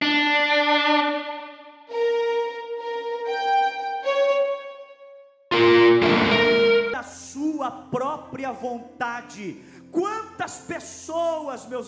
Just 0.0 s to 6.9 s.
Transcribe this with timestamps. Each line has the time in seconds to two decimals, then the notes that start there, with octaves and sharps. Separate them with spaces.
0.02 D4
1.92 A#4
2.79 A#4
3.28 G5
4.04 C#5
5.52 F4 A#4
6.02 G#3 A#3 D4 A4 A#4 E5
6.31 A#4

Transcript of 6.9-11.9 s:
a sua própria vontade. Quantas pessoas, meus